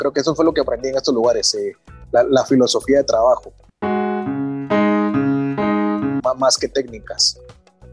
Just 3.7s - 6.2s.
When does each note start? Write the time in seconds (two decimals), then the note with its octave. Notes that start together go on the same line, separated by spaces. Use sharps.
3.82 G#3 F#4
4.26 C#3
4.70 G#3 D#4
5.14 C#3
5.58 G#3 D#4
6.02 C#3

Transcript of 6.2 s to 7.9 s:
más, que técnicas.